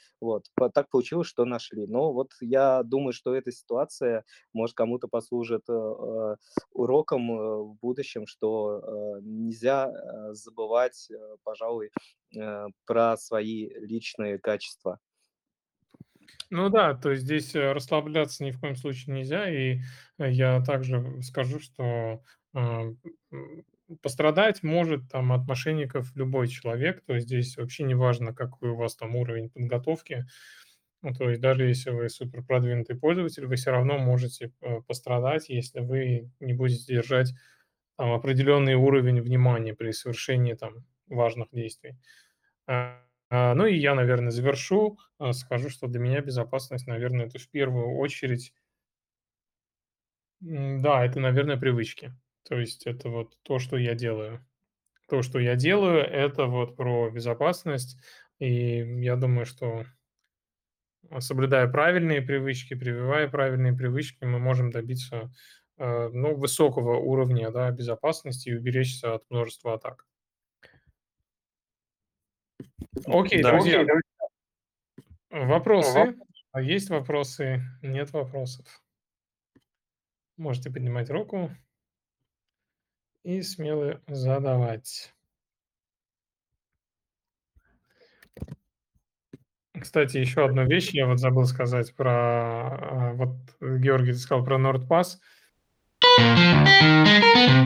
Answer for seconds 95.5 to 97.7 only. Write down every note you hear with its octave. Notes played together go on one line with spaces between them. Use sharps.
B4
A#2
F3
D2
G4
D#3
G#3
A#4
B3
C3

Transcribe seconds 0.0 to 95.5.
Вот, так получилось, что нашли. Но вот я думаю, что эта ситуация, может, кому-то послужит э, уроком э, в будущем, что нельзя э, забывать, пожалуй, про свои личные качества. Ну да, то есть здесь э, расслабляться ни в коем случае нельзя. И э, я также скажу, что а, пострадать может там от мошенников любой человек. То есть здесь вообще не важно, какой у вас там уровень подготовки. Ну, то есть даже если вы супер продвинутый пользователь, вы все равно можете э, пострадать, если вы не будете держать там, определенный уровень внимания при совершении там важных действий. А, а, ну и я, наверное, завершу, а, скажу, что для меня безопасность, наверное, это в первую очередь, да, это, наверное, привычки. То есть это вот то, что я делаю. То, что я делаю, это вот про безопасность. И я думаю, что а, соблюдая правильные привычки, прививая правильные привычки, мы можем добиться э, ну, высокого уровня да, безопасности и уберечься от множества атак. Окей, Да. друзья, вопросы? А есть вопросы? Нет вопросов? Можете поднимать руку и смело задавать. Кстати, еще одну вещь я вот забыл сказать про, а, вот Георгий, сказал про NordPass.